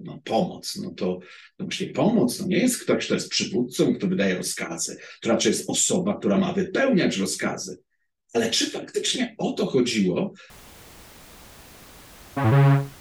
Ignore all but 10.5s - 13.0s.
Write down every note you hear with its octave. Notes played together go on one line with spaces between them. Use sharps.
C#3
A2
C#3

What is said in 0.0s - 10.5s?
No pomoc. No to, to właśnie pomoc to nie jest ktoś, kto jest przywódcą, kto wydaje rozkazy. To raczej jest osoba, która ma wypełniać rozkazy. Ale czy faktycznie o to chodziło